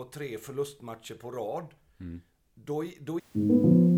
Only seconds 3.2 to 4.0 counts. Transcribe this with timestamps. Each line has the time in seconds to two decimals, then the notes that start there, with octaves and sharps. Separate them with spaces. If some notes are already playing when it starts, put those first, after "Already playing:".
3.35 G#2
3.49 B3
3.64 F3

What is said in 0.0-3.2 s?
tre förlustmatcher på rad. Då, då